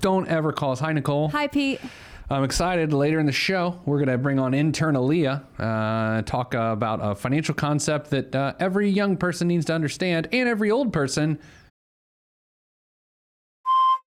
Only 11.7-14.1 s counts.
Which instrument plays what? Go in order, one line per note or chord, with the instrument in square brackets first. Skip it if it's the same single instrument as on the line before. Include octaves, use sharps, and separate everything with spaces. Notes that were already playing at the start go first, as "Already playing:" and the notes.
[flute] C6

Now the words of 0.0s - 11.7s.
Don't ever call us. Hi, Nicole. Hi, Pete. I'm excited. Later in the show, we're going to bring on intern Aaliyah, uh, talk uh, about a financial concept that uh, every young person needs to understand and every old person.